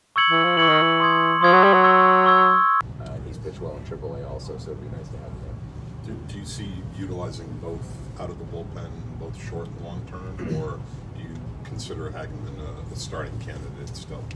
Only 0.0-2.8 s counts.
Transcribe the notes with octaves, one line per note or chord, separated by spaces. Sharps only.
C#6 E6 G#6 C#7 F#7
E3
F3
E3 C#6 E6 G#6 C#7 F#7
D#3
E3
C6 D#6 G#6
F3 C6 D#6 G#6
F#3
G3
F#3
C#6 E6 G#6
C#6 E6 G#6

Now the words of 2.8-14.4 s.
and he's pitched well in AAA also, so it'd be nice to have him there. Do, do, you see utilizing both out of the bullpen, both short and long term, or consider Hagenman a, a starting candidate still?